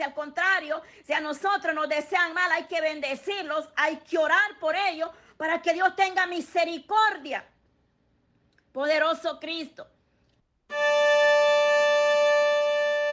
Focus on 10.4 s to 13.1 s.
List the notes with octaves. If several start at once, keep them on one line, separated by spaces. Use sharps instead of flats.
D5 A5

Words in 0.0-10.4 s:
Al contrario, si a nosotros nos desean mal, hay que bendecirlos, hay que orar por ellos para que Dios tenga misericordia. Poderoso Cristo.